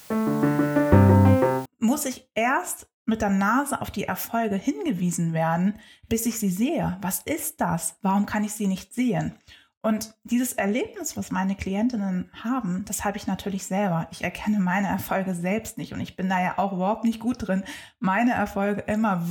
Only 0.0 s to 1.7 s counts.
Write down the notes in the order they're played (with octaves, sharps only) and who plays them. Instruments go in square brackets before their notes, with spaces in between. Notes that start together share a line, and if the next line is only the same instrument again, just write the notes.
[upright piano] A3
D3
D3
D3
D4
[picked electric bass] G2 [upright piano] C3
[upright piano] C3
C4
C3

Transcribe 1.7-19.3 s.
muss ich erst mit der Nase auf die Erfolge hingewiesen werden, bis ich sie sehe. Was ist das? Warum kann ich sie nicht sehen? Und dieses Erlebnis, was meine Klientinnen haben, das habe ich natürlich selber. Ich erkenne meine Erfolge selbst nicht und ich bin da ja auch überhaupt nicht gut drin, meine Erfolge immer